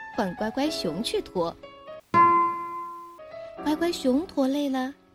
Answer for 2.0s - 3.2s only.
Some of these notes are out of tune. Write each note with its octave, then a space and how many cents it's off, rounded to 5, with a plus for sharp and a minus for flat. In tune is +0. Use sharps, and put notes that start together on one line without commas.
F4 -30